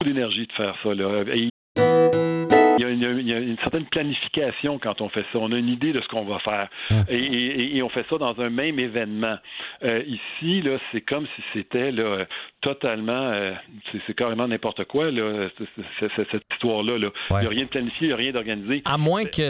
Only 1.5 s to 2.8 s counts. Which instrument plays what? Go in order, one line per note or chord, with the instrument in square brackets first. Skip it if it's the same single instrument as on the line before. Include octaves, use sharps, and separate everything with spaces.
[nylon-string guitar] E3 B3 E4
E3
B3 D#4 A4 E5